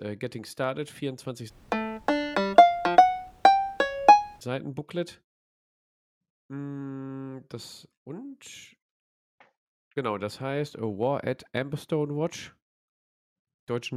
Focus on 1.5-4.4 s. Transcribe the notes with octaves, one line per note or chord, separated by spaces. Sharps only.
A3
D4
G3
F5
F3
F#5
G5
C#5
G#5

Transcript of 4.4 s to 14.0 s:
Seiten Booklet. Mm, das und genau, das heißt A War at Amberstone Watch. Deutschen